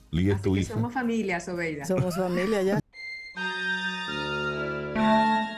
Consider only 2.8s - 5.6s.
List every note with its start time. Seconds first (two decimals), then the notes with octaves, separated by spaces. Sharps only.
2.94 C7
3.36 F#3 A#5 D#6 G6 A6
4.07 D2 F6
4.54 E4 D5
4.95 A3 A5 F6 G#6 A#6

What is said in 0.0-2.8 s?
Lía es tu hija. Somos familia, Sobeida. Somos familia, ya.